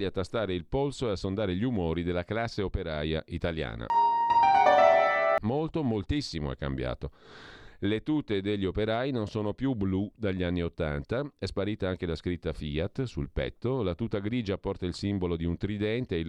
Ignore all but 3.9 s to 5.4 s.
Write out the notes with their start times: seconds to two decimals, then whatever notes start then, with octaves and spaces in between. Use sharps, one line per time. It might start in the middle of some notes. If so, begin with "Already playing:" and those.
Already playing: A#5
4.30 A#5
4.43 G5
4.55 F#5
4.66 D5
4.78 E5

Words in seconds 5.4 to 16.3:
Molto, moltissimo è cambiato. Le tute degli operai non sono più blu dagli anni Ottanta, è sparita anche la scritta Fiat sul petto, la tuta grigia porta il simbolo di un tridente e il